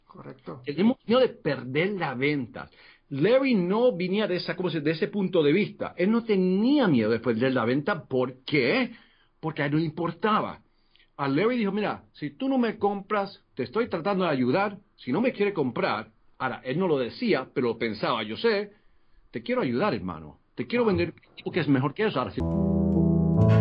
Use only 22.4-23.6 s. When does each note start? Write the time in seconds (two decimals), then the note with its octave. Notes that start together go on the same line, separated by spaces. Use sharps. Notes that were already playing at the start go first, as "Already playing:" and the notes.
Already playing: E2 E3
22.54 G3
22.96 E3
23.37 A2